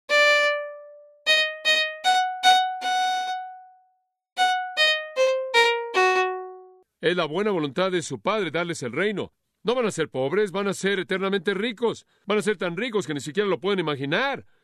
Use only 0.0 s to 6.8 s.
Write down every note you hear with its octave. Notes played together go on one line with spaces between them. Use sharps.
D5
D#5
D#5
F#5
F#5
F#5
F#5
D#5
C5
A#4
F#4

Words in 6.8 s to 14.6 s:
es la buena voluntad de su Padre darles el reino. No van a ser pobres, van a ser eternamente ricos. Van a ser tan ricos que ni siquiera lo pueden imaginar.